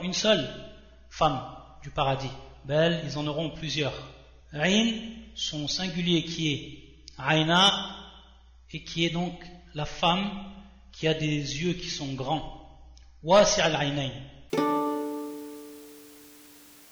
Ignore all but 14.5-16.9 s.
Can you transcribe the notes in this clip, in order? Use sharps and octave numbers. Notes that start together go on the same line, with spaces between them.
D4 A4